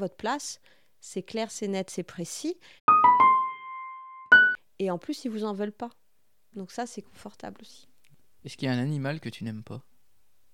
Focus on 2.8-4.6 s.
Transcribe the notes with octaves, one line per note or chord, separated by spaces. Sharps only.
D#6
B5
C6
F#6